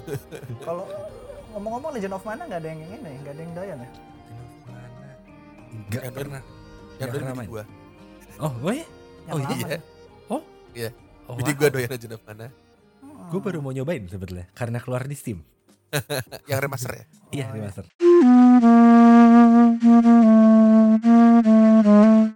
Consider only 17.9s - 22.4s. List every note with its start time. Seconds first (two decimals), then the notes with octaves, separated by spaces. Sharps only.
18.02 F4
18.22 B3
18.61 A#3
19.82 A#3
20.03 A#3
20.23 A3
21.03 A#3
21.44 A3
21.84 G#3
22.03 A3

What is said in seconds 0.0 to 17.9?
Kalau ngomong-ngomong Legend of Mana nggak ada yang ini, nggak ada yang doyan ya? Gak Yang pernah. yang Nggak dari pernah bini main. gue Oh, oh ya? Yang Oh, iya. ya? Oh, bini gue doyan aja mana Hmm. Gue baru mau nyobain sebetulnya karena keluar di Steam. yang remaster ya Iya, Oh, remaster.